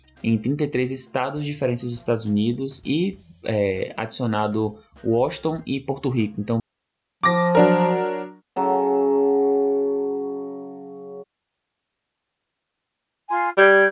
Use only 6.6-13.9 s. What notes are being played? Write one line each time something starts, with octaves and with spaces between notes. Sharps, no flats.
F3 D6 A#6
F#3 D4 A#4
C#3 F#3 A5
F4 G#5 C6
G3 G4 G6 G#6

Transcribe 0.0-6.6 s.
em 33 estados diferentes dos Estados Unidos e é, adicionado Washington e Porto Rico, então